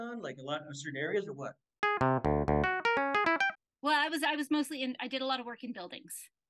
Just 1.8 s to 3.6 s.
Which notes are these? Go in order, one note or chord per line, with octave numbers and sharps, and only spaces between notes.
G#4
C3
D2
D2
F#4
A#4
C#4
G#4
E4
G5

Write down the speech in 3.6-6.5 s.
Well, I was I was mostly in. I did a lot of work in buildings.